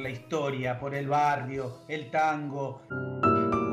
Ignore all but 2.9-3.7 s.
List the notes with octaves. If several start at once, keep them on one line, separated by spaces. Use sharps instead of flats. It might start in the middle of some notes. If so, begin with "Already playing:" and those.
Already playing: C3 G3 D4 F6
A2 G3 A#3 E4 E6
D6